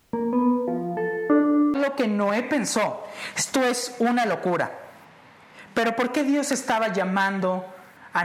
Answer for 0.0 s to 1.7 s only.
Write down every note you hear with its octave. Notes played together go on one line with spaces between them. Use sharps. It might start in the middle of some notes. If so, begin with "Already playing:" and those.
A#3
B3
F3
A4
D4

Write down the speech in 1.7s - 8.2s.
lo que Noé pensó. Esto es una locura. Pero ¿por qué Dios estaba llamando a